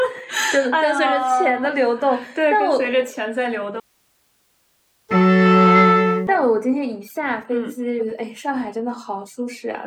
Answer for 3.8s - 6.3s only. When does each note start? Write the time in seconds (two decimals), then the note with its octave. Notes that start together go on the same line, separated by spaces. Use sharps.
5.11 F#3 A4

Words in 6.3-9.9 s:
但我今天一下飞机，觉得哎，上海真的好舒适啊！